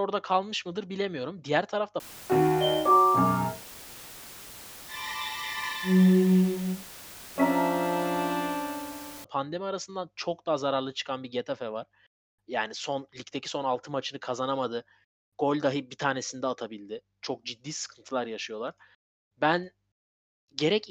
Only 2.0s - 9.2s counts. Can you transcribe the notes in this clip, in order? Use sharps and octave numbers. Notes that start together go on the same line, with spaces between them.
D#2 F#4
D5 D#5 G7
F#4 C#5 A#5 C#6 D6
E1 F#2
A5 B5 C6 D6 A6 A#6
F#3
F3 C#4 D4 C5 E5 A#5